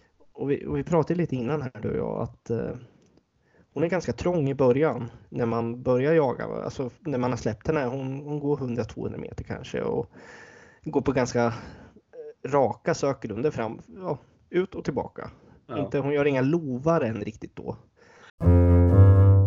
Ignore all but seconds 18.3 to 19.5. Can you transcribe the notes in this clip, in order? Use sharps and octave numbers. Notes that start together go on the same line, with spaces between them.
F2
G2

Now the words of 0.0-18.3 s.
och, vi, och vi pratade lite innan här du och jag att eh, hon är ganska trång i början när man börjar jaga. Alltså när man har släppt henne. Hon, hon går 100-200 meter kanske och går på ganska eh, raka sökgrunder fram, ja, ut och tillbaka. Ja. Inte, hon gör inga lovar än riktigt då.